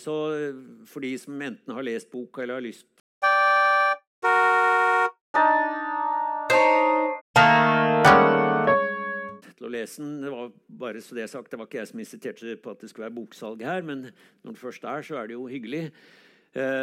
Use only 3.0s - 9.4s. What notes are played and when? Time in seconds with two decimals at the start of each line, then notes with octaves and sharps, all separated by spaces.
3.23 D5 G5
4.24 F#4 A#4
5.34 D4 D#4 A5
6.50 D#4 C5 C#5 A5 A#5 C7
7.36 D#3 A3 A#3 A5
8.05 G3 G#3 C#4 F#5 D6
8.67 C#5